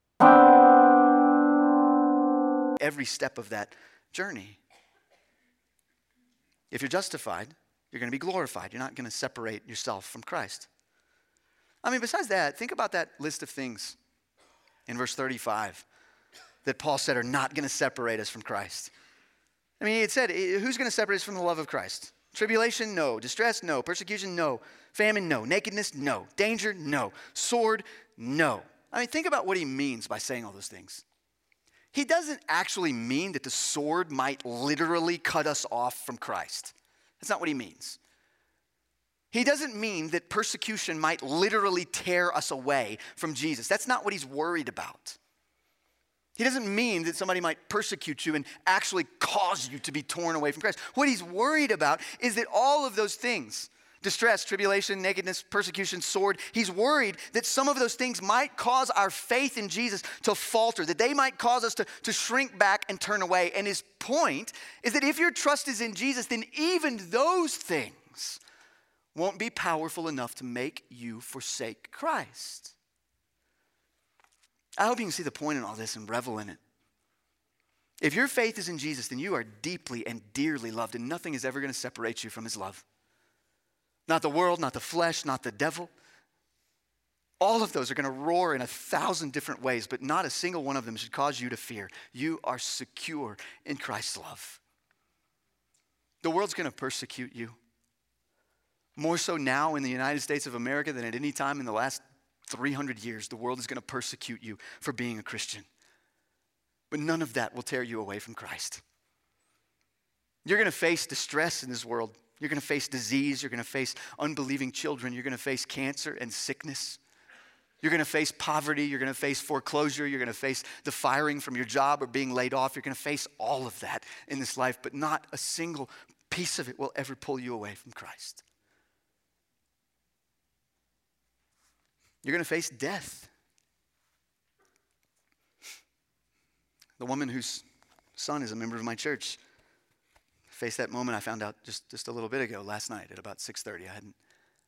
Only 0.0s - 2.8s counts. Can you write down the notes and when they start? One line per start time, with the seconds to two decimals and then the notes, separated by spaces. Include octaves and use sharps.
0.20 B3 C4 D4 G5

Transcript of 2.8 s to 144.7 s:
every step of that journey. If you're justified, you're going to be glorified. You're not going to separate yourself from Christ. I mean, besides that, think about that list of things in verse 35 that Paul said are not going to separate us from Christ. I mean, it said, who's going to separate us from the love of Christ? Tribulation, no. Distress, no. Persecution, no. Famine, no. Nakedness, no. Danger, no. Sword, no. I mean, think about what he means by saying all those things. He doesn't actually mean that the sword might literally cut us off from Christ. That's not what he means. He doesn't mean that persecution might literally tear us away from Jesus. That's not what he's worried about. He doesn't mean that somebody might persecute you and actually cause you to be torn away from Christ. What he's worried about is that all of those things distress, tribulation, nakedness, persecution, sword he's worried that some of those things might cause our faith in Jesus to falter, that they might cause us to, to shrink back and turn away. And his point is that if your trust is in Jesus, then even those things won't be powerful enough to make you forsake Christ. I hope you can see the point in all this and revel in it. If your faith is in Jesus, then you are deeply and dearly loved, and nothing is ever going to separate you from his love. Not the world, not the flesh, not the devil. All of those are going to roar in a thousand different ways, but not a single one of them should cause you to fear. You are secure in Christ's love. The world's going to persecute you more so now in the United States of America than at any time in the last 300 years, the world is going to persecute you for being a Christian. But none of that will tear you away from Christ. You're going to face distress in this world. You're going to face disease. You're going to face unbelieving children. You're going to face cancer and sickness. You're going to face poverty. You're going to face foreclosure. You're going to face the firing from your job or being laid off. You're going to face all of that in this life, but not a single piece of it will ever pull you away from Christ. You're going to face death. The woman whose son is a member of my church faced that moment I found out just, just a little bit ago, last night at about 6.30. I hadn't,